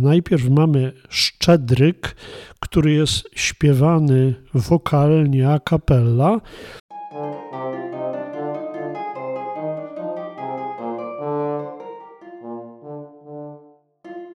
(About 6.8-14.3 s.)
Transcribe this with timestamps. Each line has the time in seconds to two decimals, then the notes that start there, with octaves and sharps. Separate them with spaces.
6.90 G#5
7.11 D3 G#5
7.23 C5
7.32 A#4
7.52 C3 G4
7.73 F4
7.92 C3 D#4
8.13 D4
8.33 D3 F4
8.54 D#4
8.74 D3 F4
8.95 G#4
9.15 C3 C5
9.36 G#4
9.55 D#3 D#4
9.77 D4
9.96 F3 D#4
10.16 G4
10.38 C3 G#4
10.57 G#4
10.78 A#2 C5
10.98 D5
11.19 D3
11.39 D5
11.59 C5
11.80 A#4
12.00 G4
12.21 F4
12.42 A#2
12.82 D3
13.22 D3
14.04 F4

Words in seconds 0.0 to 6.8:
Najpierw mamy szczedryk, który jest śpiewany wokalnie a cappella.